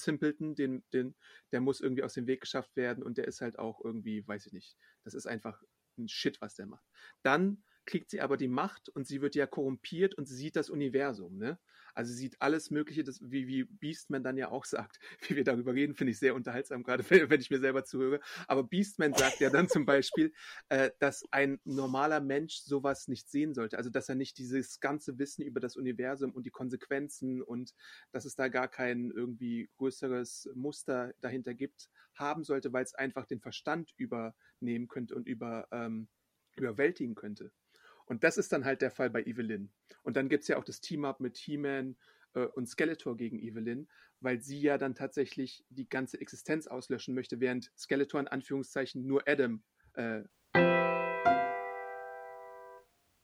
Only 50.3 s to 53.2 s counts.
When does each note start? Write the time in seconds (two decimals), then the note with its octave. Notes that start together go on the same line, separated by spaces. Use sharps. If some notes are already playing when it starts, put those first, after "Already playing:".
50.55 F3 G4 B4 E5
51.25 F5